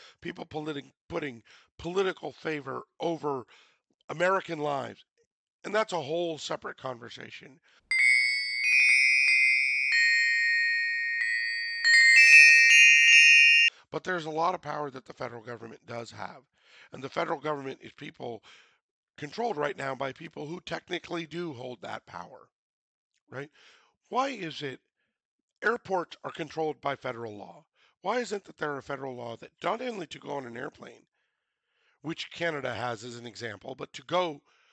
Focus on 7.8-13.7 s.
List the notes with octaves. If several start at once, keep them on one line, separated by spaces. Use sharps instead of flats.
C7
B6 C#7
D#7
D7
C#7
C7 D7
C7
A#6
B6
A#6
C7
B6
D7 E7
D#7
D7 E7
D7 E7
D#7 F7
F7
D7 E7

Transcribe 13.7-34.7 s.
But there's a lot of power that the federal government does have. And the federal government is people controlled right now by people who technically do hold that power. Right? Why is it airports are controlled by federal law? Why isn't that there a federal law that not only to go on an airplane, which Canada has as an example, but to go